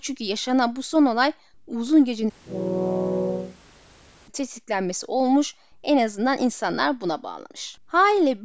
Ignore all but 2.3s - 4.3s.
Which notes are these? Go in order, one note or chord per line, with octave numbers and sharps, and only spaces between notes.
E2 B2 F#3